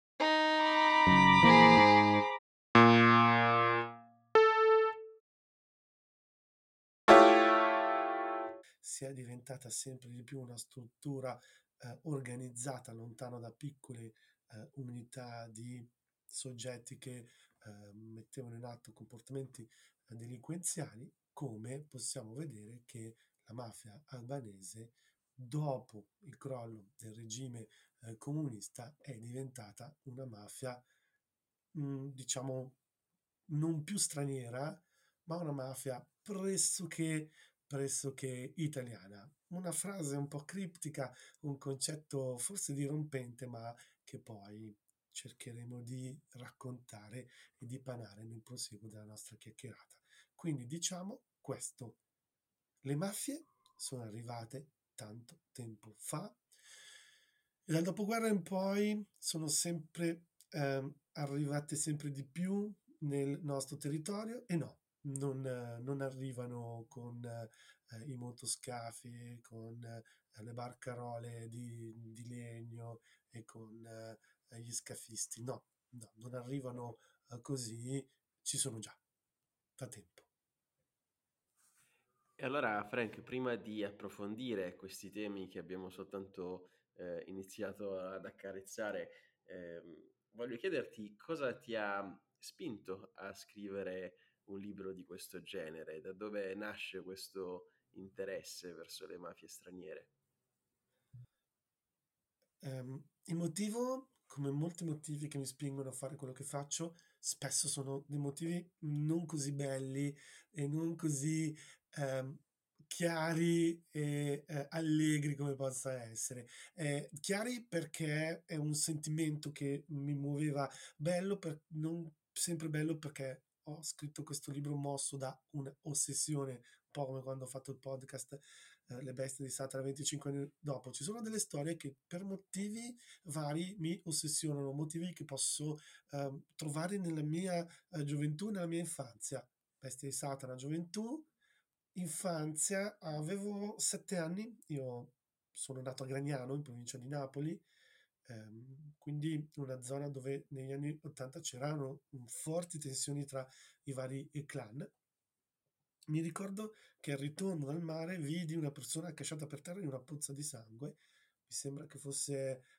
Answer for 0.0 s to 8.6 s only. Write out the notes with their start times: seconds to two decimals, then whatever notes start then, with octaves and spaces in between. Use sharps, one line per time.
0.20 D#4
0.62 A#5 B5 D6
1.07 F#1 F#2
1.42 A#1 E3 A#3 G#4 C5
1.77 G#2
2.75 A#2
4.35 A4
7.08 A3 E4 F4 G4 C#5